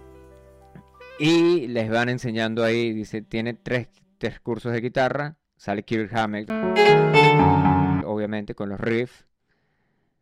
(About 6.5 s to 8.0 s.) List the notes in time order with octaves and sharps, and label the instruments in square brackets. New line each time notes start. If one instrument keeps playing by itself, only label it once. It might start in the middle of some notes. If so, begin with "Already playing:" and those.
Already playing: [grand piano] A3
F#3
[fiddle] G#4
[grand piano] D#3
[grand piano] D3 [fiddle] A4
[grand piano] F#2
F#2